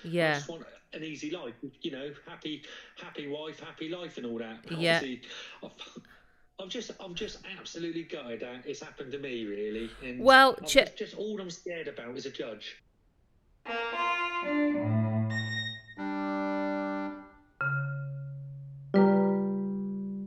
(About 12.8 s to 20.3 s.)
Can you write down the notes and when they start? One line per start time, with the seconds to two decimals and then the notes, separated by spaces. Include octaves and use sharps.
13.66 A#3
13.95 F4
14.43 D4
14.79 A2
15.29 A#6
15.98 G3 D4
17.61 C#3
18.94 G3 F4 B4 A#5